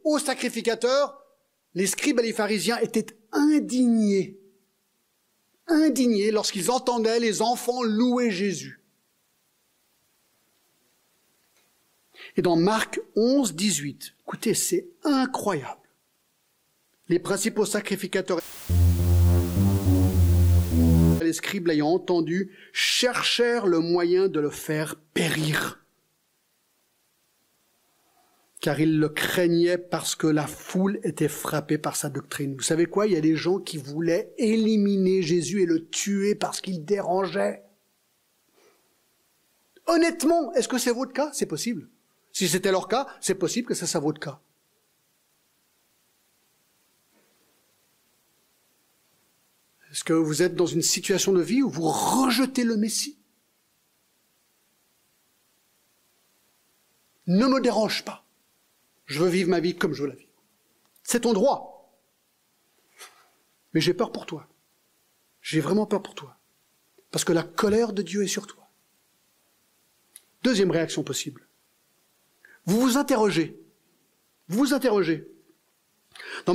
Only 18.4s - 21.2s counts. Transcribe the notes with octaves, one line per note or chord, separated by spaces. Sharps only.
F2
F2
G2
F#2
F2
F2
E2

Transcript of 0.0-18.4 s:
hauts sacrificateurs, les scribes et les pharisiens étaient indignés. Indignés lorsqu'ils entendaient les enfants louer Jésus. Et dans Marc 11, 18, écoutez, c'est incroyable. Les principaux sacrificateurs